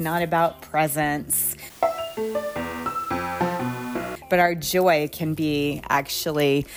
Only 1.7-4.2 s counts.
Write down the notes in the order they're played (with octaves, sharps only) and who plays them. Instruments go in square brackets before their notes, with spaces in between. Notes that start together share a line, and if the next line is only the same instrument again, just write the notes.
[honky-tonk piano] E5
F7
A3
D5
E2
E6
F2
F3
B2
B1